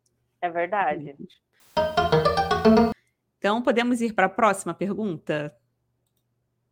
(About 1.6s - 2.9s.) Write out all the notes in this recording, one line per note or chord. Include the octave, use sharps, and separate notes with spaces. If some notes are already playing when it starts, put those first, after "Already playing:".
D#4
F4
D#3
D5
G5
F#4
A3
A#3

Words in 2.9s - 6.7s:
Então, podemos ir para a próxima pergunta?